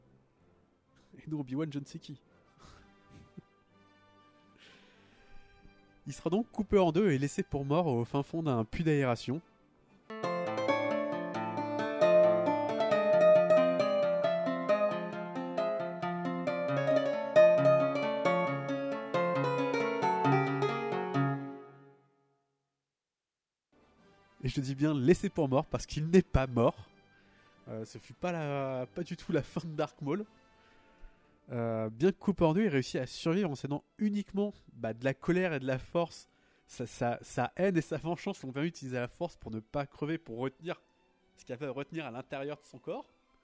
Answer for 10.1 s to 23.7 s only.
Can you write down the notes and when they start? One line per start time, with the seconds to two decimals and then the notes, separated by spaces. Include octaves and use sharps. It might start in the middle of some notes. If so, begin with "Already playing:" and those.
Already playing: A3
10.23 F3 C5
10.47 A2
10.57 C5
10.68 D4 C#5
10.91 A3
11.12 F3
11.34 A2
11.57 D4
11.79 A3
12.01 F3 D#5
12.23 A2
12.46 D4
12.69 A3
12.80 E5
12.91 G#3 D#5
13.13 F3
13.21 D#5
13.35 F3
13.50 D#5
13.57 C4
13.79 G#3 D5
14.02 F3
14.23 F3 E5
14.46 C4
14.69 G#3 D#5
14.91 F3
15.13 F3
15.35 C4
15.57 G#3 E5
15.80 F3
16.02 F3
16.25 C4
16.47 F3 D5
16.68 C#3
16.77 C#5
16.87 C#4 D#5
16.96 D5
17.05 C#5
17.13 A3
17.36 F3 D#5
17.58 C#3
17.65 D#5
17.80 C#4
17.95 D5
18.02 A3
18.25 F3 C#5
18.47 C#3
18.68 C#4
18.92 A3
19.14 F3 C5
19.35 C#3
19.44 B4
19.58 C#4
19.73 A#4
19.80 A3
20.02 F#3 A4
20.24 C#3
20.32 G4
20.47 C#3
20.62 G#4
20.69 A#3
20.92 F#3
21.14 C#3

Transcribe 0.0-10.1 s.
Et non, Obi-Wan, je ne sais qui. Il sera donc coupé en deux et laissé pour mort au fin fond d'un puits d'aération.